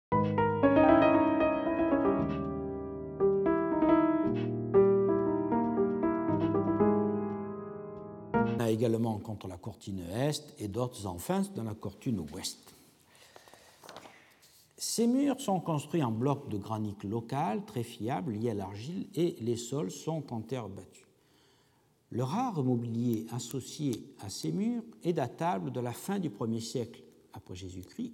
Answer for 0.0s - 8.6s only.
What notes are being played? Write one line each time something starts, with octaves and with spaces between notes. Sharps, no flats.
G#2 D#3 G#3 B4 B5
A#4 A#5
C#4 C#5
D#4 D#5
G5
E4 E5
D#4 D#5
D#4 D#5
D#4 D#5
E4 E5
E4 E5
C#4 C#5
G3 G4
D#2 C#3 G#3
G3 G4
E4
D#4
D#4
E4
A#2 G3
G3 G4
E4
D#4
A#3 A#4
G3 G4
E4
G#2 E3 G3 D#4
E4
G3 G4
E4
G#3 G#4
A#2 G#3 A#3 A#4